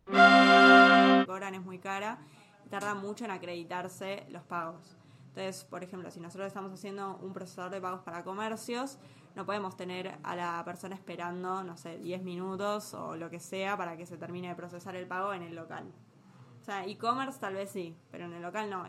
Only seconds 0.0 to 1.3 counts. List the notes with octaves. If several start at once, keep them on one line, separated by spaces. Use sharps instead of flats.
G3 C4 F5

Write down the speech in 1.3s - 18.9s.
cobran es muy cara y tarda mucho en acreditarse los pagos. Entonces, por ejemplo, si nosotros estamos haciendo un procesador de pagos para comercios, no podemos tener a la persona esperando, no sé, 10 minutos o lo que sea para que se termine de procesar el pago en el local. O sea, e-commerce tal vez sí, pero en el local no.